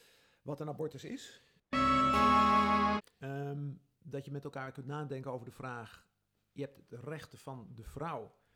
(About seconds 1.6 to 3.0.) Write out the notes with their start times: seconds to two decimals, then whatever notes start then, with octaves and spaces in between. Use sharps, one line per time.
1.73 D1 C#2 C4 C#5 D5 E5
2.13 D#2 G#3 B3 C#6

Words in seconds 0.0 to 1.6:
wat een abortus is.